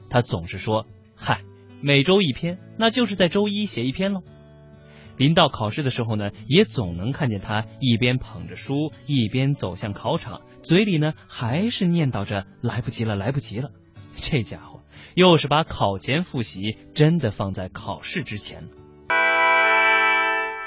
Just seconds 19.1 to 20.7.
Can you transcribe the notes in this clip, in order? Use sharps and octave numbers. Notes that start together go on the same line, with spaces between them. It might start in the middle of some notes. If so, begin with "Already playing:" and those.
Already playing: A3 E4 G4 B4
A4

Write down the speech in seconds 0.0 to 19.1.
他总是说：“嗨。”每周一篇，那就是在周一写一篇喽。临到考试的时候呢，也总能看见他一边捧着书，一边走向考场，嘴里呢还是念叨着“来不及了，来不及了”。这家伙又是把考前复习真的放在考试之前。